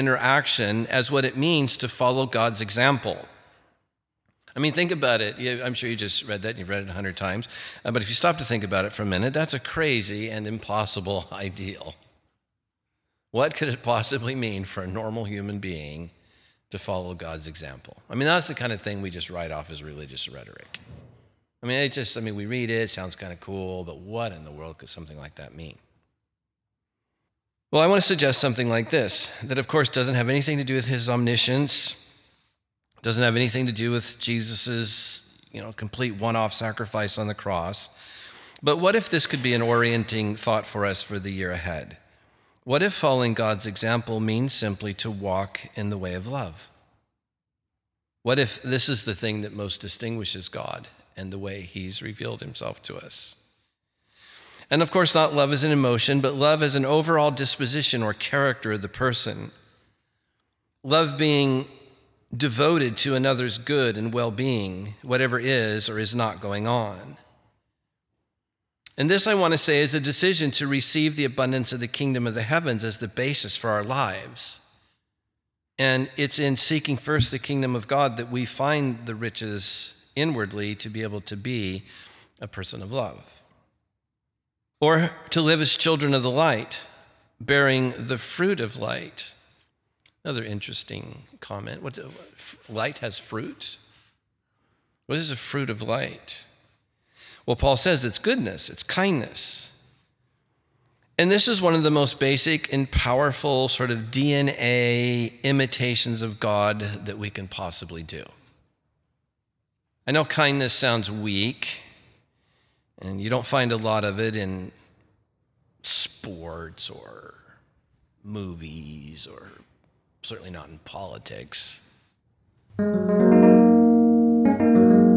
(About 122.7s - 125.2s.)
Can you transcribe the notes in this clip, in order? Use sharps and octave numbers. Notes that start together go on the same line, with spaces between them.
G#3
F#3
G#3
F#3 A#3
A#3 D#4
A#3 D#4
G#3 C#4
A#3 D#4
F#3 A#3
G#3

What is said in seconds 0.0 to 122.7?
interaction as what it means to follow God's example. I mean, think about it. I'm sure you just read that and you've read it a hundred times. Uh, but if you stop to think about it for a minute, that's a crazy and impossible ideal. What could it possibly mean for a normal human being to follow God's example. I mean, that's the kind of thing we just write off as religious rhetoric. I mean, it just, I mean, we read it, sounds kind of cool, but what in the world could something like that mean? Well, I want to suggest something like this that, of course, doesn't have anything to do with his omniscience, doesn't have anything to do with Jesus's, you know, complete one-off sacrifice on the cross. But what if this could be an orienting thought for us for the year ahead? What if following God's example means simply to walk in the way of love? What if this is the thing that most distinguishes God and the way He's revealed Himself to us? And of course, not love as an emotion, but love as an overall disposition or character of the person. Love being devoted to another's good and well being, whatever is or is not going on. And this, I want to say, is a decision to receive the abundance of the kingdom of the heavens as the basis for our lives. And it's in seeking first the kingdom of God that we find the riches inwardly to be able to be a person of love. Or to live as children of the light, bearing the fruit of light. Another interesting comment. What, light has fruit? What is the fruit of light? Well, Paul says it's goodness, it's kindness. And this is one of the most basic and powerful sort of DNA imitations of God that we can possibly do. I know kindness sounds weak, and you don't find a lot of it in sports or movies or certainly not in politics.